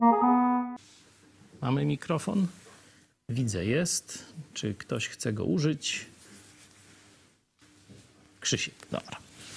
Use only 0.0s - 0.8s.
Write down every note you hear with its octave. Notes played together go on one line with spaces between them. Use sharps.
A#3
G#4
B3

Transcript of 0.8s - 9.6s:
Mamy mikrofon? Widzę, jest. Czy ktoś chce go użyć? Krzysiek, dobra.